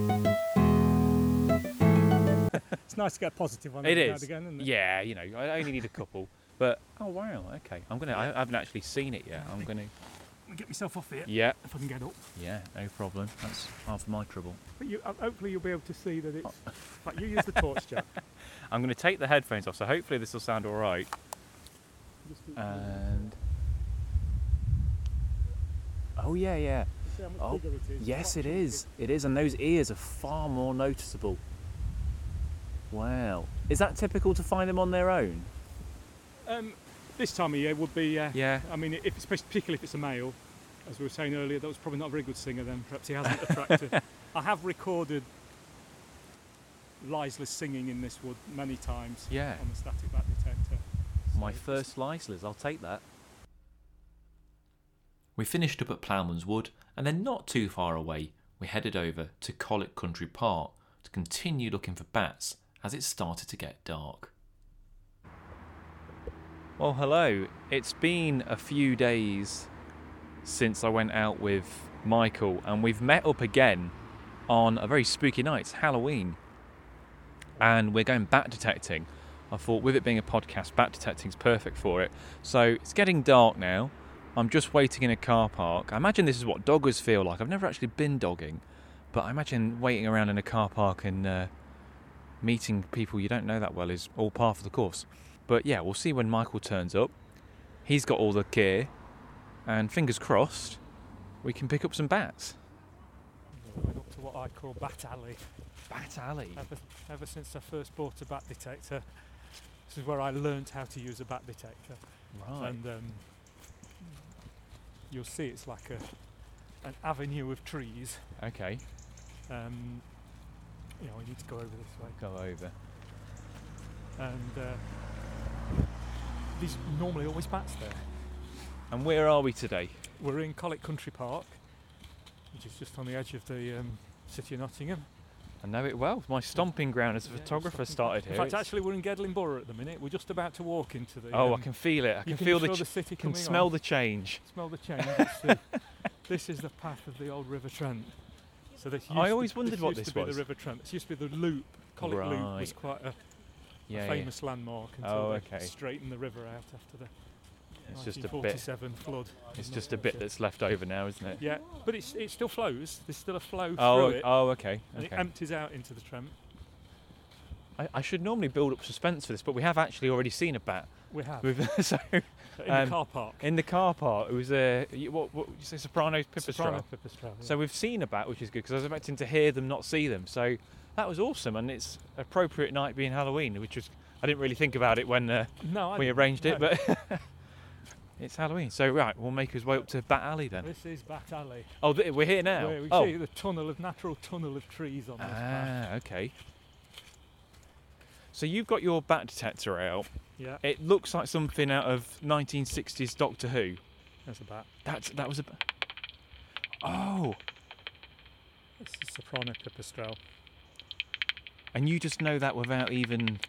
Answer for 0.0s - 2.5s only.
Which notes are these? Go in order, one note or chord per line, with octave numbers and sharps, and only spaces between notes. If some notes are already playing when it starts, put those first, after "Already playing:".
Already playing: G#2 G#3
F#5
E5
E2 B2 G#3
E5
D5
G#2 E3 A3
G#5
F#5
D5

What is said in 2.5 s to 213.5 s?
it's nice to get a positive one It is. again, isn't it? yeah, you know, I only need a couple. But oh wow, okay. I'm gonna. I haven't actually seen it yet. I'm gonna. Get myself off here Yeah, if I can get up. yeah, no problem. That's half my trouble. But you, hopefully you'll be able to see that it's. Right, you use the torch, Jack. I'm gonna take the headphones off, so hopefully this will sound all right. And oh yeah, yeah. see how much oh, bigger it is. Yes, it is. It is, and those ears are far more noticeable. Wow. Is that typical to find them on their own? Um, this time of year would be. Uh, Yeah. I mean, if it's, particularly if it's a male, as we were saying earlier, that was probably not a very good singer. Then perhaps he hasn't attracted. I have recorded Leisler's singing in this wood many times Yeah. on the static bat detector. My first Leisler's. I'll take that. We finished up at Ploughman's Wood, and then not too far away, we headed over to Colwick Country Park to continue looking for bats as it started to get dark. Well, hello. It's been a few days since I went out with Michael, and we've met up again on a very spooky night. It's Halloween, and we're going bat detecting. I thought, with it being a podcast, bat detecting is perfect for it. So it's getting dark now. I'm just waiting in a car park. I imagine this is what doggers feel like. I've never actually been dogging, but I imagine waiting around in a car park and uh, meeting people you don't know that well is all part of the course. But yeah, we'll see when Michael turns up. He's got all the gear, and fingers crossed, we can pick up some bats. Going up to what I call Bat Alley. Bat Alley. Ever, ever since I first bought a bat detector, this is where I learned how to use a bat detector. Right. And um, you'll see it's like a an avenue of trees. Okay. Um, you know, we need to go over this way. Go over. And uh, there's normally always bats there. And where are we today? We're in Colwick Country Park, which is just on the edge of the um, city of Nottingham. I know it well. My stomping ground as a Yeah, photographer started here. In fact, It's- actually, we're in Gedling Borough at the minute. We're just about to walk into the. oh, um, I can feel it. I you can, feel the, ch- the city can smell on. the change. Smell the change. The- this is the path of the old River Trent. So this I used to- always wondered what used this to be the River Trent. This used to be the Loop. Colwick Loop was quite a, a Yeah, yeah. landmark until Oh, they okay. straightened the river out after the It's just a bit. 1947 flood. It's just a bit that's left over now, isn't it? Yeah, but it's, it still flows. There's still a flow Oh, through it, oh, okay. and it empties out into the Trent. I, I should normally build up suspense for this, but we have actually already seen a bat. We have We've, so in um, the car park. in the car park, it was a what? What did you say? Soprano's pipistrelle. Soprano pipistrelle, yeah. So we've seen a bat, which is good because I was expecting to hear them, not see them. So that was awesome, and it's appropriate night being Halloween, which was I didn't really think about it when uh, no, we arranged it, no. but it's Halloween. So right, we'll make his way up to Bat Alley then. This is Bat Alley. Oh, th- we're here now. Where we oh, see the tunnel of natural tunnel of trees on this path. ah, okay. So you've got your bat detector out. Yeah, It looks like something out of 1960s Doctor Who. there's a bat. That's that was a. ba- Oh, This is Soprano pipistrelle. And you just know that without even.